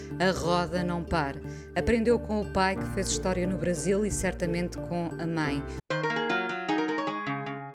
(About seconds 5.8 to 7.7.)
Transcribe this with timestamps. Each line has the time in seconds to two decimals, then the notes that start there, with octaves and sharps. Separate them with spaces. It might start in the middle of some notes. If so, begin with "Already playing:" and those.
5.90 D#3 C5
6.03 A#4
6.10 A#3
6.16 G#4
6.29 F#3 F4
6.49 F#3
6.68 D#4 G#4
6.78 A#4
6.88 G#3 A#4
6.98 C#5
7.07 G#3 G#4
7.27 C#3
7.46 C#3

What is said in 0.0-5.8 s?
a roda não pare. Aprendeu com o pai que fez história no Brasil e certamente com a mãe.